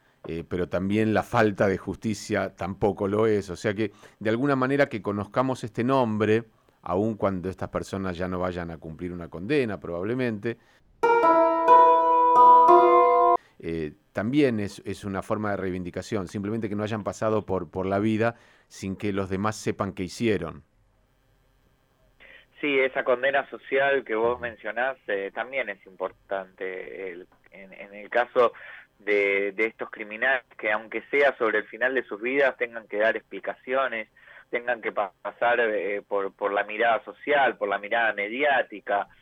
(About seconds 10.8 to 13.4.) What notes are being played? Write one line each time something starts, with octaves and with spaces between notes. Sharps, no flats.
A#4
E4
B4
B3
F4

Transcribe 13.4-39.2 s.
eh, también es, es, una forma de reivindicación, simplemente que no hayan pasado por, por la vida sin que los demás sepan qué hicieron. Sí, esa condena social que vos mencionás eh, también es importante. en, el caso de, de, estos criminales, que aunque sea sobre el final de sus vidas, tengan que dar explicaciones, tengan que pasar eh, por, por la mirada social, por la mirada mediática,